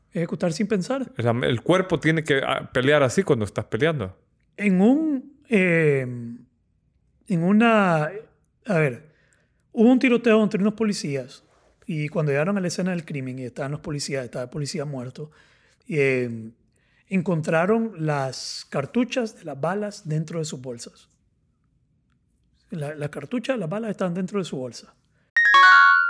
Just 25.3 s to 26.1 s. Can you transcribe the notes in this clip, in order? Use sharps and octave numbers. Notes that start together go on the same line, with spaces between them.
A#6
G#6
C#6
F#6
F6